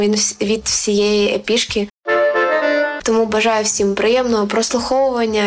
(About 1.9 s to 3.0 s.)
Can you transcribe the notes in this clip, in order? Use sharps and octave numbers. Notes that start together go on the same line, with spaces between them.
F4 A4 D5
F4 A4 C5
D#4
D4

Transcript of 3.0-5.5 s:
Тому бажаю всім приємного прослуховування.